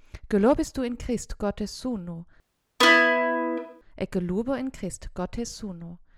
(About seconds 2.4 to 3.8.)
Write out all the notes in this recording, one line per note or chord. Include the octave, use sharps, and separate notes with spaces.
B3 E4